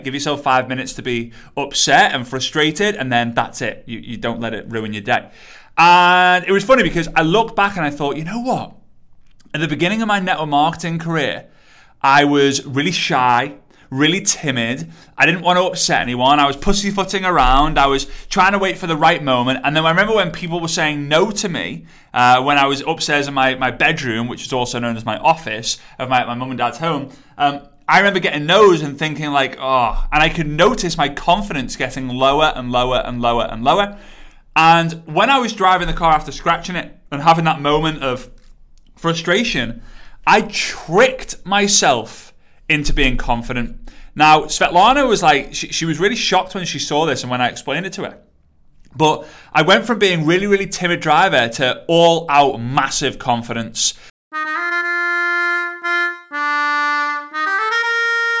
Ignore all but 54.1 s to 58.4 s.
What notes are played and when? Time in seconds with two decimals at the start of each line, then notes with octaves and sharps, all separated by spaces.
54.33 D#4
54.46 D#4
54.58 F4
54.71 F4
54.83 F4
55.83 F4
56.33 D4
57.33 D#4
57.46 G4
57.58 A4
57.71 A#4
57.83 A#4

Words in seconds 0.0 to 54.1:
Give yourself five minutes to be upset and frustrated, and then that's it. You, you don't let it ruin your day. And it was funny because I looked back and I thought, you know what? At the beginning of my network marketing career, I was really shy, really timid. I didn't want to upset anyone. I was pussyfooting around. I was trying to wait for the right moment. And then I remember when people were saying no to me uh, when I was upstairs in my, my bedroom, which is also known as my office of my, my mum and dad's home. Um, I remember getting those and thinking like, oh, and I could notice my confidence getting lower and lower and lower and lower. And when I was driving the car after scratching it and having that moment of frustration, I tricked myself into being confident. Now, Svetlana was like, she, she was really shocked when she saw this and when I explained it to her. But I went from being really, really timid driver to all out massive confidence,